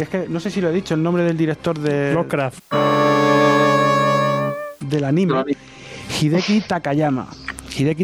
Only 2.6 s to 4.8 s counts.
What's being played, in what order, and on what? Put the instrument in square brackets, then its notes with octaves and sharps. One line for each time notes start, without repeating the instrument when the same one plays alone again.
[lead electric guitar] C#2 [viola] D3 [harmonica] C#5 [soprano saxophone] D5